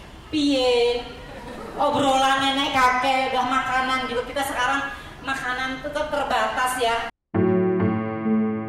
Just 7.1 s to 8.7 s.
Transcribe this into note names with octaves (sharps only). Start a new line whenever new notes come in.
A2 F#3
A2
A3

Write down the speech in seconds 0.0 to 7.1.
piye, obrolan nenek kakek, udah makanan juga. Kita sekarang makanan tetap terbatas ya.